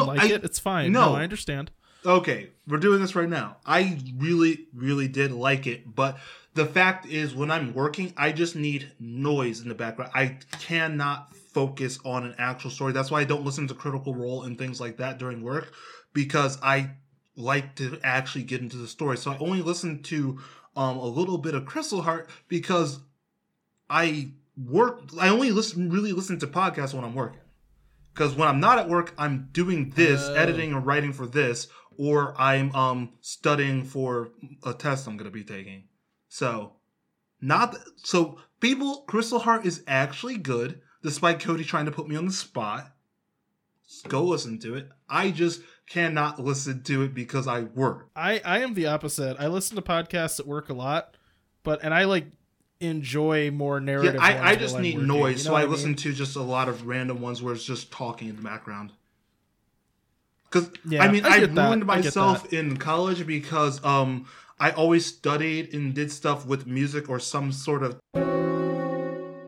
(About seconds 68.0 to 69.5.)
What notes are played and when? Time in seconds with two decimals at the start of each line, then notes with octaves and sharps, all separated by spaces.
68.15 E3 C4 C#4 F#4 C#5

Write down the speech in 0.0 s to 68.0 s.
no, like I- it. It's fine. no. No, I understand. okay, we're doing this right now. I really, really did like it, but the fact is, when I'm working, I just need noise in the background. I cannot focus on an actual story. That's why I don't listen to Critical Role and things like that during work because I like to actually get into the story. So I only listen to um, a little bit of Crystal Heart because I work. I only listen really listen to podcasts when I'm working. Because when I'm not at work, I'm doing this, Oh. editing or writing for this, or I'm um studying for a test I'm gonna be taking. So, not so people. Crystal Heart is actually good, despite Cody trying to put me on the spot. Go listen to it. I just cannot listen to it because I work. I I am the opposite. I listen to podcasts at work a lot, but and I like enjoy more Yeah, narrative. I, ones I just need noise, you so know I what listen to just a lot of random ones where it's just talking in the background. Because Yeah, I mean, I I, that. ruined I myself in college because um I always studied and did stuff with music or some sort of